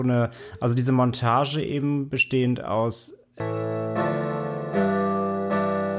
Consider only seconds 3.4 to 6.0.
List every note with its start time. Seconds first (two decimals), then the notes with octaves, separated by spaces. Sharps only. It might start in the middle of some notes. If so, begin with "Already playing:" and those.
Already playing: A2 E3 A3 E4
3.96 E2 D3 F3 A3
4.73 G2 E3 G3 D4
5.50 G2 E3 G3 D4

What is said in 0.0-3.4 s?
eine, also diese Montage eben bestehend aus